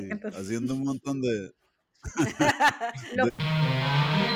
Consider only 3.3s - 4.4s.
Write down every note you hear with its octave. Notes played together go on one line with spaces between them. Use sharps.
D#3
C3
C#3
D3
D#3
G3
A#3